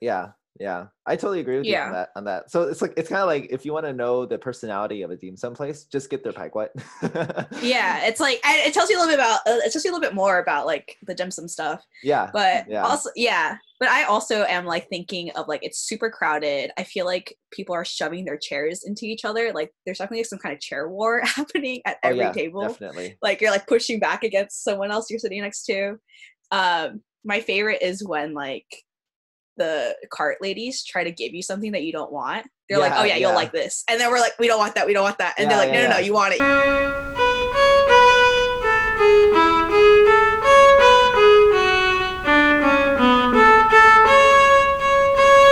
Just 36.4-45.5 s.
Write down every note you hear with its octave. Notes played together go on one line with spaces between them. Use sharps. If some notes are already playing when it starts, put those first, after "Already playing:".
Already playing: C#4
B4
C#5
B4
A4
G#4
E4
G#4
A4
C#5
B4
G#4
F#4
D4
C#4
B3
A4
A4
C#5
C#5
C#5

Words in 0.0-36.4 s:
Yeah. Yeah, I totally agree with you on that. On that, so it's like it's kind of like if you want to know the personality of a dim sum place, just get their Paiguat. Yeah, it's like it tells you a little bit about uh, it tells you a little bit more about like the dim sum stuff. yeah, But Yeah. also, yeah. But I also am like thinking of like it's super crowded. I feel like people are shoving their chairs into each other. Like there's definitely some kind of chair war happening at oh every yeah, table. definitely. like you're like pushing back against someone else you're sitting next to. Um, my favorite is when like the cart ladies try to give you something that you don't want. They're like, "Oh yeah, you'll like this," and then we're like, "We don't want that. We don't want that." And Yeah, they're like, yeah, "No, no, no, you want it.